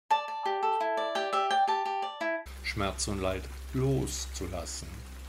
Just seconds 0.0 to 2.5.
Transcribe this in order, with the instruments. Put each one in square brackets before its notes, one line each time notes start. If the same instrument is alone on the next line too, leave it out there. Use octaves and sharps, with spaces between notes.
[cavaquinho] D5 A5
D5
G4
A4
E4
D5
G4 G5
G4 E5
D5 G5
G4 A5
G4
D5
E4